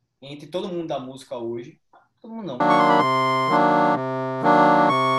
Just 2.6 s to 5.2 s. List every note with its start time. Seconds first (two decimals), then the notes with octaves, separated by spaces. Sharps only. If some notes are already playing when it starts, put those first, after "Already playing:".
Already playing: D#3 F#3 A#3 D4
2.69 C#6
2.79 C6
2.89 B5
2.99 C3 C6
3.48 D#3 F#3 A#3 D4
3.95 C3
4.42 D#3 F#3 A#3 D4
4.89 C3 C#6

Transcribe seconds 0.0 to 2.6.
entre todo mundo da música hoje, todo mundo não,